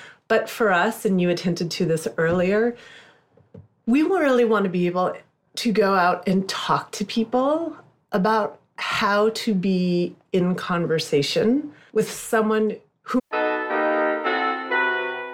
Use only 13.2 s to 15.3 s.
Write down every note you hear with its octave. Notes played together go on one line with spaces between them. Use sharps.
B2 D#4 A4 D#5 A5
A#3 D#4 G4 A4 B4
C4 E4 F#4 A4
C3 F#4 B4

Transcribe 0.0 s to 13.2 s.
But for us, and you hinted to this earlier, we really want to be able to go out and talk to people about how to be in conversation with someone who